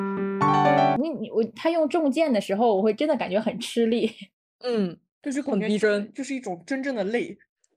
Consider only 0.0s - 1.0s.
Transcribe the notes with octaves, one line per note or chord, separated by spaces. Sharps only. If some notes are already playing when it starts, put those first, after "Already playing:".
Already playing: G3
G3
D3 A5 C#6
G5
F#5 A5
C#4 D5 F#5
E5 G5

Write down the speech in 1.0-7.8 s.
你你我他用重剑的时候，我会真的感觉很吃力。嗯，就是很逼真，就是一种真正的累。